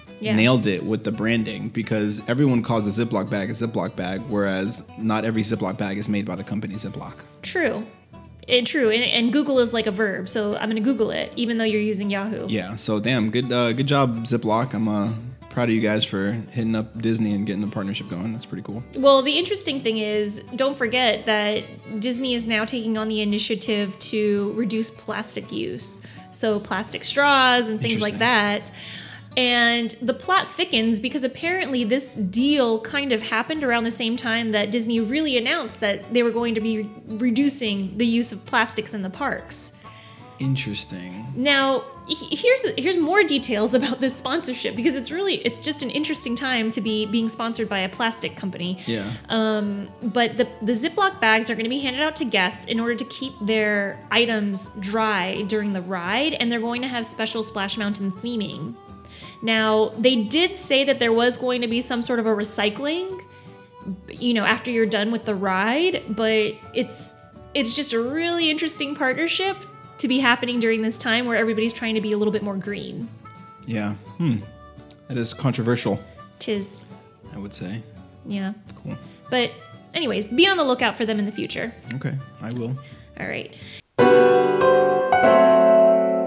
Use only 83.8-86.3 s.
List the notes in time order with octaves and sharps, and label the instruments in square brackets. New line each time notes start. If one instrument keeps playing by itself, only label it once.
[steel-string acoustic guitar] D3 G3 B3 F#4 [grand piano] B4
[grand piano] C5
F#5
[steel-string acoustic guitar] F#3 A3 C4 [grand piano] E5